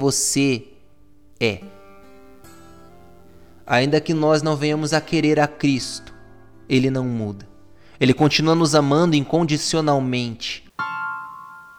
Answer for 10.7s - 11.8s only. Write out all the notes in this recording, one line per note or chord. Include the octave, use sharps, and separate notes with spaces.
A5 C6 C#6 E6 F6